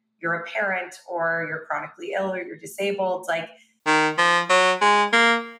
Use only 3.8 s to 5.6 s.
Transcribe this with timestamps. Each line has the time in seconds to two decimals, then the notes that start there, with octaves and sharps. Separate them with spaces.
3.87 D#3
4.18 F3
4.50 F#3
4.81 G#3
5.13 A#3